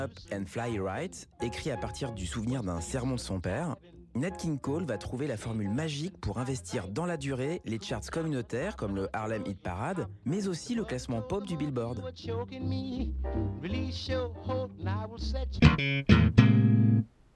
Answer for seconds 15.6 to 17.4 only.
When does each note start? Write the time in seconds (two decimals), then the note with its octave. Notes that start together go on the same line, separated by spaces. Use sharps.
15.62 A#1 D#2 D#3 A#3
15.78 C#3
16.09 E2 A2 D#3 G#3
16.37 A2 C3 G#3 A#3